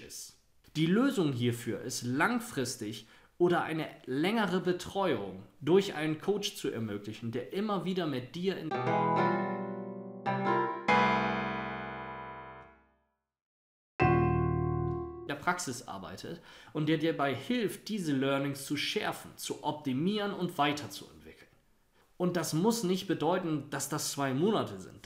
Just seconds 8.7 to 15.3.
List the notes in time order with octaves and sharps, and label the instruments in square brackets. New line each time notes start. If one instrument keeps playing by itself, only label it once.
[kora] B2 G4
E3 G#3 B4 F5
F#3 G3 F4 F#4
C3 G3
E4 F4 A#4
[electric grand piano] C2 A3 B4 G#5 C7
[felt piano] D#1 F#5 E7 [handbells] F4 F#4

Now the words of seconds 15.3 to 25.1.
der Praxis arbeitet und der dir dabei hilft, diese Learnings zu schärfen, zu optimieren und weiterzuentwickeln. Und das muss nicht bedeuten, dass das zwei Monate sind.